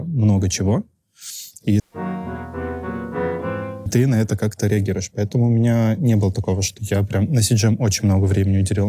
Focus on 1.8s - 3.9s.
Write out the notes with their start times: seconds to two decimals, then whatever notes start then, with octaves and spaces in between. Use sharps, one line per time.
1.94 F#2 D#3 F#3 A#3
2.24 E2 B2 F#3
2.53 E2 C3 E3 B3
2.83 A#2 F#3
3.12 F2 C#3 E3 B3
3.42 G#2 E3 C4